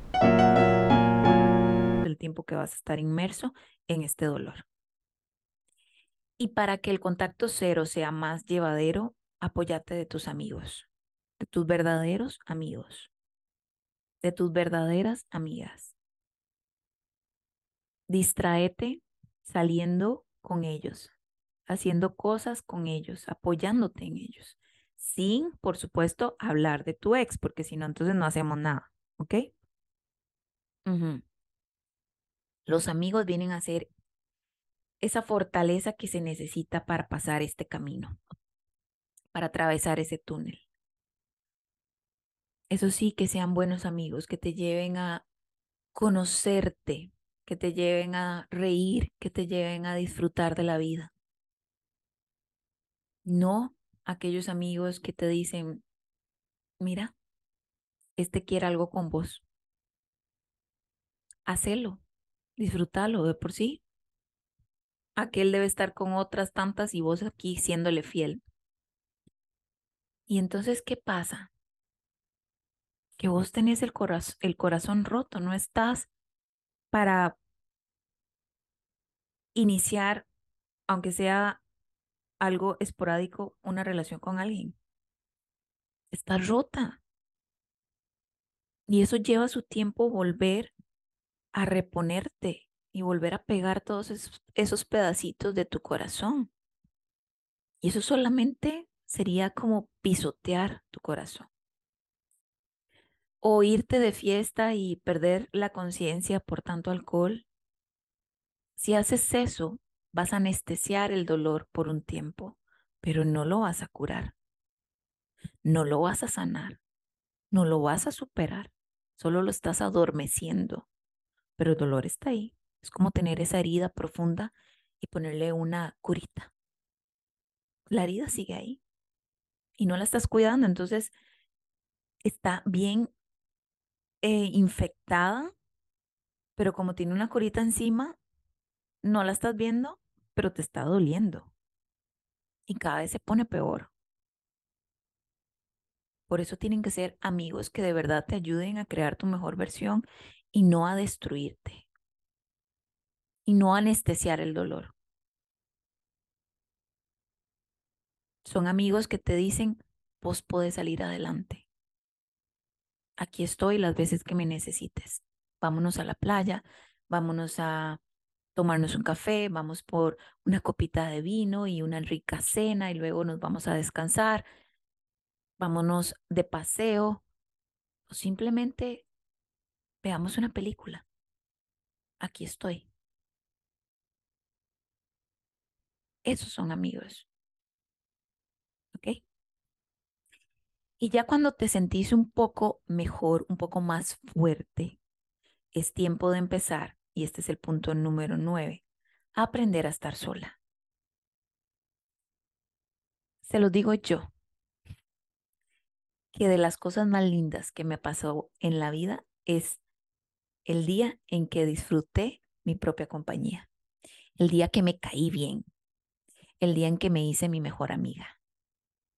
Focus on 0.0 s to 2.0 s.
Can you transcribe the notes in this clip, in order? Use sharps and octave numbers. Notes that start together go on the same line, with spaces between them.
F#5
A#2 F#3 A#3 E5
F#5
A#2 F#3 A#3 E5
A#2 F#3 A#3 G#5
A#2 F#3 A#3 G#5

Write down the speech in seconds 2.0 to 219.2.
el tiempo que vas a estar inmerso en este dolor. Y para que el contacto cero sea más llevadero, apóyate de tus amigos, de tus verdaderos amigos, de tus verdaderas amigas. Distraete saliendo con ellos, haciendo cosas con ellos, apoyándote en ellos, sin, por supuesto, hablar de tu ex, porque si no, entonces no hacemos nada, ¿ok? Los amigos vienen a ser esa fortaleza que se necesita para pasar este camino, para atravesar ese túnel. Eso sí, que sean buenos amigos, que te lleven a conocerte, que te lleven a reír, que te lleven a disfrutar de la vida. No aquellos amigos que te dicen, mira, este quiere algo con vos hacelo, disfrútalo de por sí. Aquel debe estar con otras tantas y vos aquí siéndole fiel. Y entonces, ¿qué pasa? Que vos tenés el, el corazón roto, no estás para iniciar, aunque sea algo esporádico, una relación con alguien. Está rota. Y eso lleva su tiempo volver a reponerte y volver a pegar todos esos, pedacitos de tu corazón. Y eso solamente sería como pisotear tu corazón. O irte de fiesta y perder la conciencia por tanto alcohol. Si haces eso, vas a anestesiar el dolor por un tiempo, pero no lo vas a curar. No lo vas a sanar. No lo vas a superar. Solo lo estás adormeciendo. Pero el dolor está ahí. Es como tener esa herida profunda y ponerle una curita. La herida sigue ahí y no la estás cuidando, entonces está bien eh, infectada, pero como tiene una curita encima, no la estás viendo, pero te está doliendo. Y cada vez se pone peor. Por eso tienen que ser amigos que de verdad te ayuden a crear tu mejor versión y no a destruirte. Y no a anestesiar el dolor. Son amigos que te dicen, vos podés salir adelante. Aquí estoy las veces que me necesites. Vámonos a la playa, vámonos a tomarnos un café, vamos por una copita de vino y una rica cena y luego nos vamos a descansar. Vámonos de paseo o simplemente veamos una película. Aquí estoy. Esos son amigos. ¿ok? Y ya cuando te sentís un poco mejor, un poco más fuerte, es tiempo de empezar, y este es el punto número nueve, aprender a estar sola. Se lo digo yo, que de las cosas más lindas que me pasó en la vida es el día en que disfruté mi propia compañía, el día que me caí bien, el día en que me hice mi mejor amiga